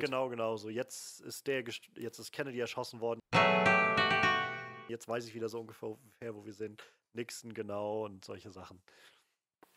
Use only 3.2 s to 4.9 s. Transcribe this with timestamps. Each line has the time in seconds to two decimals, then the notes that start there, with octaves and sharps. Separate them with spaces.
3.33 B2 F#3 A3 G#4
3.66 G4
3.97 F#4
4.10 G4
4.23 F#4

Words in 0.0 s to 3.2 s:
Genau, genau. So jetzt ist der, jetzt ist Kennedy erschossen worden.